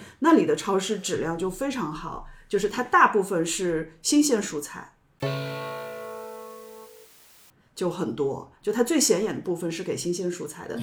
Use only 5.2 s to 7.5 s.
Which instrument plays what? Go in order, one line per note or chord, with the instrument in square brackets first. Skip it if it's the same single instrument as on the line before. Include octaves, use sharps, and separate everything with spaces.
[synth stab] C#3 [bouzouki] A3 [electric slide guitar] A4 B4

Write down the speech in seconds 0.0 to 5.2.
那里的超市质量就非常好，就是它大部分是新鲜蔬菜，